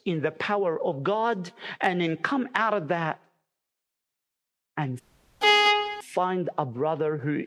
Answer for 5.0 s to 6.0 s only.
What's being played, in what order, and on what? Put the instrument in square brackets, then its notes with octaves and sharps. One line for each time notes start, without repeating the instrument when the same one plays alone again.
[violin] G#4